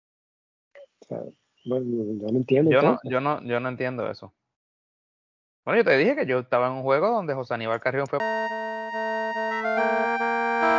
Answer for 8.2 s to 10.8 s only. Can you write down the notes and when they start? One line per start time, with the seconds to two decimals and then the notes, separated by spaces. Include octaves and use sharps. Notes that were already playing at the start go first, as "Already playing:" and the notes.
Already playing: A3 A#5
8.50 A3
8.93 A3
9.35 A3
9.51 E5
9.64 F5
9.77 A#3 G5
10.20 A#3
10.62 E4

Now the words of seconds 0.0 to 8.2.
O sea, yo no entiendo. Yo no, yo no, yo no entiendo eso. Bueno, yo te dije que yo estaba en un juego donde José Aníbal Carrión fue